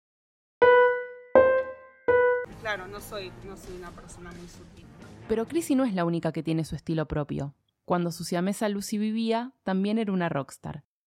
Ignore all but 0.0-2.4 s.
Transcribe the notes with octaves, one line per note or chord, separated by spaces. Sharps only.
B4
C5
B4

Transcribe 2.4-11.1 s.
Claro, no soy, no soy una persona muy sutil. Pero Chrissy no es la única que tiene su estilo propio. Cuando su siamesa Lucy vivía, también era una rockstar.